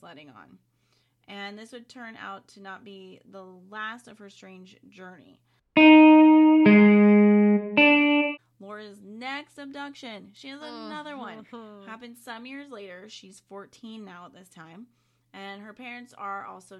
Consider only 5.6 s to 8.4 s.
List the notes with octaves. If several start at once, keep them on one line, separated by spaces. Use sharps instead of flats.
D#4
G#3
D4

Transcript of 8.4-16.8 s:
Laura's next abduction, she has another one, mm-hmm. happened some years later. She's 14 now at this time. And her parents are also